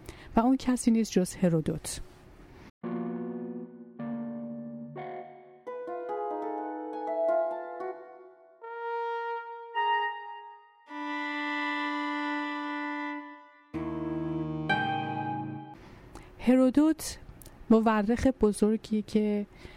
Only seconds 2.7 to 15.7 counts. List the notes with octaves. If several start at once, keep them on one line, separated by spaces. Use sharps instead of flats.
F3 A#3 B3 F4 F#4 D5
D2 A#3 D5
F#4 C5 D#5 F5 F#5
B4
F4
G#4
D#4
A4
F#5
G#5
E5
F4
A5
F#4
A#4
G#4 A#5
D4 B5
D#2 D#3 E4
A2 C#3 G3 G5 G#5